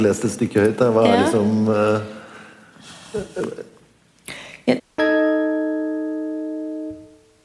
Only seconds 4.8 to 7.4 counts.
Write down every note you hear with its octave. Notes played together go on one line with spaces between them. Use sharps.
D#4 A4 D#5 G#6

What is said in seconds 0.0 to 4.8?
lest et stykke høyt. Hva er liksom uh... jeg,